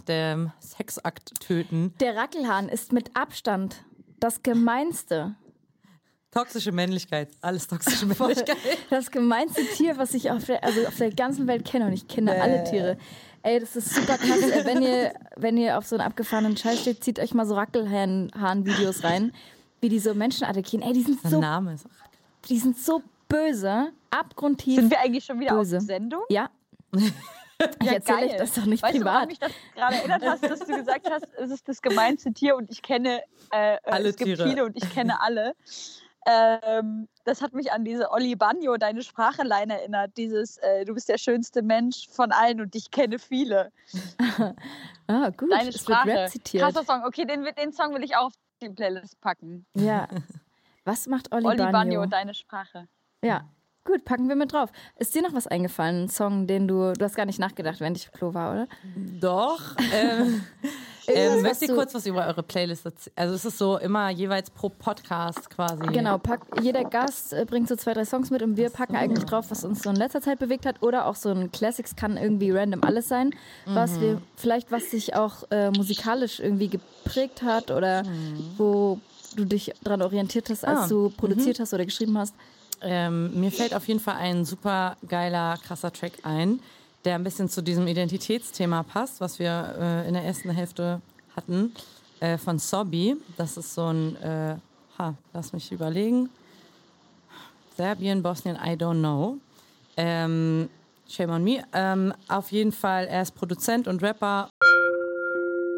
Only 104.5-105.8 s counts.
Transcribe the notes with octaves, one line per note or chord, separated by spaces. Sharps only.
F4 C5 F6
F4 C5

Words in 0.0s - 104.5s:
dem Sexakt töten. Der Rackelhahn ist mit Abstand das gemeinste, Toxische Männlichkeit. Alles toxische Männlichkeit. das gemeinste Tier, was ich auf der, also auf der ganzen Welt kenne. Und ich kenne alle Tiere. Ey, das ist super krass. Äh, wenn, ihr, wenn ihr auf so einen abgefahrenen Scheiß steht, zieht euch mal so Rackelhahn-Videos rein, wie die so Menschen attackieren. Ey, die sind Der so, Name ist. die sind so böse, abgrundtief. Sind wir eigentlich schon wieder Böse. auf Sendung? ja. Ich erzähle euch das doch nicht weißt Du, privat. woran mich das gerade erinnert hast, dass du gesagt hast, es ist das gemeinste Tier und ich kenne äh, äh, Alle es gibt Tiere. viele und ich kenne alle. Ähm, das hat mich an diese Olli Bagno, deine Sprache-Line erinnert. Dieses, äh, du bist der schönste Mensch von allen und ich kenne viele. Ah, gut. Deine Sprache. Krasser Song. Okay, den, den Song will ich auch auf die Playlist packen. Ja. Was macht Olli, Olli Bagno? Bagno, deine Sprache. Ja. Gut, packen wir mit drauf. Ist dir noch was eingefallen? Ein Song, den du, du hast gar nicht nachgedacht, während ich auf Klo war, oder? Doch. Ähm, ähm, möchtet ihr du- kurz was über eure Playlist erzählen? Also es ist so immer jeweils pro Podcast quasi. Genau, pack, jeder Gast äh, bringt so zwei, drei Songs mit und wir packen eigentlich drauf, was uns so in letzter Zeit bewegt hat oder auch so ein Classics kann irgendwie random alles sein, was wir, vielleicht was sich auch äh, musikalisch irgendwie geprägt hat oder wo du dich dran orientiert hast, als Ah, du produziert hast oder geschrieben hast. Ähm, mir fällt auf jeden Fall ein super geiler, krasser Track ein, der ein bisschen zu diesem Identitätsthema passt, was wir äh, in der ersten Hälfte hatten, äh, von Sobi. Das ist so ein, äh, ha, lass mich überlegen. Serbien, Bosnien, I don't know. Ähm, shame on me. Ähm, auf jeden Fall, er ist Produzent und Rapper